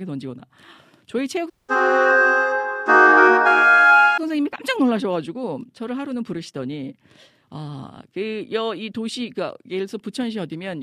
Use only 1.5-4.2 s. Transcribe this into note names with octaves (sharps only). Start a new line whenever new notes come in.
C4 F#4 G#4 C5
A#3 D#4 F#4 G#4
F#4 A#4
F5 G#5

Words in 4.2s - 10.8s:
선생님이 깜짝 놀라셔가지고 저를 하루는 부르시더니 아, 그, 여, 이 도시, 그, 예를 들어서 부천시 어디면